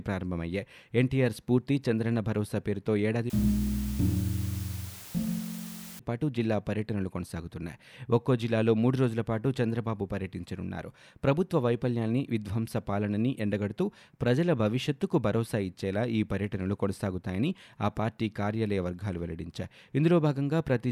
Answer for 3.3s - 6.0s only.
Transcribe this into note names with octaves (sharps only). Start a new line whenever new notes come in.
B1 A#2 G#3
F2 A2 F#3 D4
F3 A3